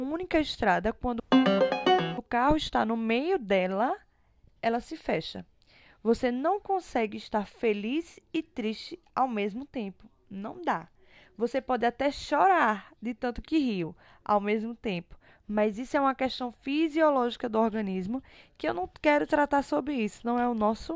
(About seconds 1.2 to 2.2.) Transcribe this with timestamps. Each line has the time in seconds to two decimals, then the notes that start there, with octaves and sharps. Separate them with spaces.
1.32 C4
1.46 G3
1.61 C5
1.72 G#5
1.86 F#4
1.98 E3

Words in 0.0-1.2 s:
única estrada, quando